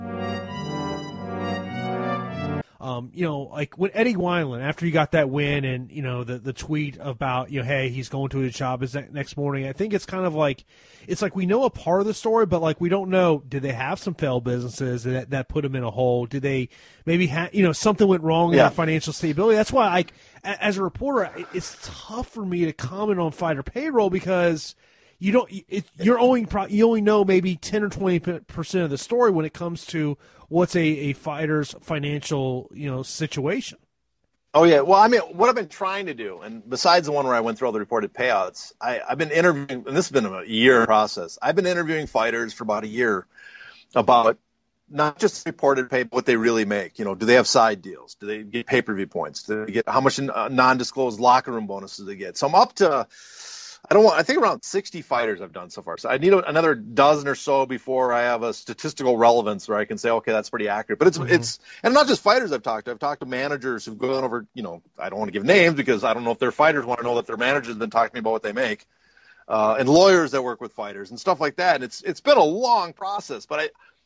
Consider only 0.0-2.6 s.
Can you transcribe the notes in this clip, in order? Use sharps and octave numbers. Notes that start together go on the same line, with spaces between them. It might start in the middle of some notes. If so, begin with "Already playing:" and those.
Already playing: G2 F#3 A#3
A#5
E2 D3 G3 B5
G2 F#3 A#3
A#5
B2 F#3 A#3 F#5
D5
F#2 D3 A#3 E5